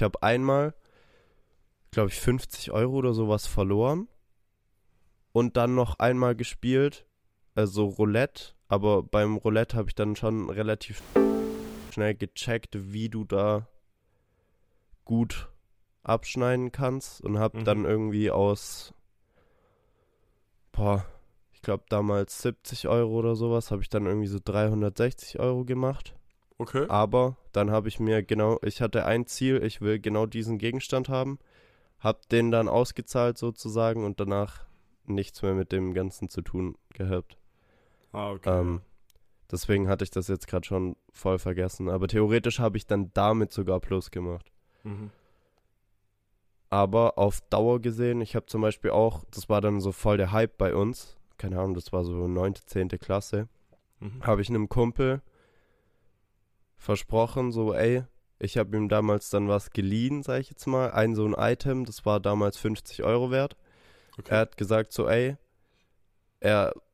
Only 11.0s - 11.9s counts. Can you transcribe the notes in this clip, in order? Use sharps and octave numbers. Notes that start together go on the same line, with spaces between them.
A3 C#4 G4 A4 B4